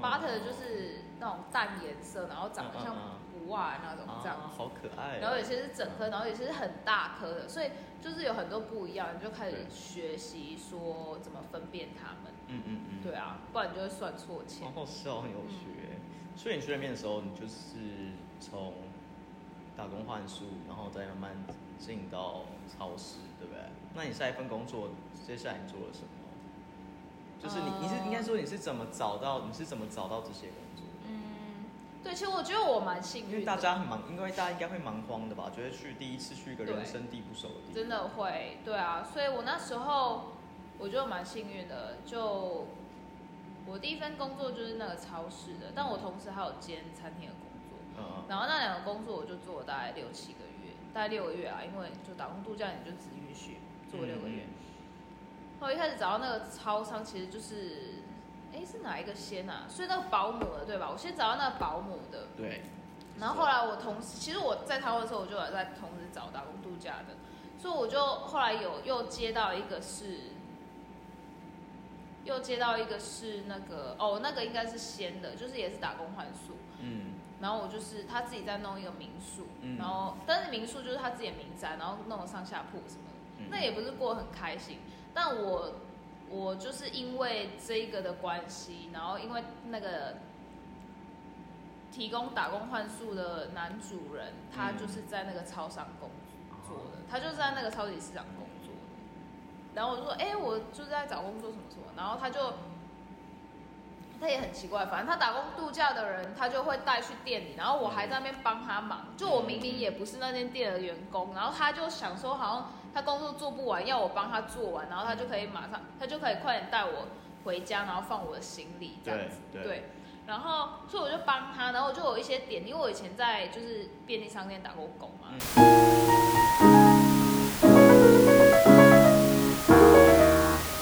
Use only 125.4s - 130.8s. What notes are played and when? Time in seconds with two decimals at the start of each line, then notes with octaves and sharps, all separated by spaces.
125.57 A#2 A#3 E4 G#5
126.08 A#5
126.35 A#5
126.60 C#3 G#3 D#4 A#5
126.73 G#5
126.86 A#5
127.62 B2 G#3 C#4 E4 D#5
127.75 C#5
127.89 B4
128.01 A#4
128.14 B4
128.27 C#5
128.40 C#5
128.52 E5
128.66 C#3 G#3 C#4 E4 E5
128.78 C#5
128.91 E5
129.04 D#5
129.68 D#2 D#3 A#3 E4
129.81 G#4
129.94 C#5
130.07 E5
130.19 D#5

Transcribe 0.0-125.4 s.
butter 就是那种淡颜色，然后长得像 嗯嗯嗯不袜那种这样啊，好可爱哦，然后有些是整颗，然后有些是很大颗的，所以就是有很多不一样，你就开始学习说怎么分辨它们。嗯嗯嗯，对啊，不然你就会算错钱哦，是哦，很有趣耶。所以你去那边的时候，你就是从打工换宿，然后再慢慢进到超市，对不对？那你下一份工作，接下来你做了什么？就是你，你是应该说你是怎么找到，你是怎么找到这些工作？嗯，对，其实我觉得我蛮幸运，因为大家很忙，因为大家应该会蛮慌的吧？觉得去第一次去一个人生地不熟的地方，真的会，对啊，所以我那时候我觉得蛮幸运的，就我第一份工作就是那个超市的，但我同时还有兼餐厅的工作。嗯然后那两个工作我就做了大概六七个月，大概六个月啊，因为就打工度假，你就只允许做六个月。后来一开始找到那个超商，其实就是，哎，是哪一个先啊？所以那个保姆的对吧？我先找到那个保姆的，对。然后后来我同时，其实我在台湾的时候，我就有在同时找打工度假的，所以我就后来有又接到一个是，又接到一个是那个哦，那个应该是先的，就是也是打工换宿，嗯，然后我就是他自己在弄一个民宿，嗯然后但是民宿就是他自己的名字啊，然后弄了上下铺什么的，嗯那也不是过得很开心。但我我就是因为这一个的关系，然后因为那个提供打工换宿的男主人，他嗯就是在那个超商工作哦的，他就是在那个超级市场工作的。然后我就说，哎、我就是在找工作什么什么，然后他就。他也很奇怪，反正他打工度假的人，他就会带去店里，然后我还在那边帮他忙。就我明明也不是那间店的员工，然后他就想说，好像他工作做不完，要我帮他做完，然后他就可以马上，他就可以快点带我回家，然后放我的行李这样子。对对。然后所以我就帮他，然后我就有一些点，因为我以前在就是便利商店打过工嘛，嗯。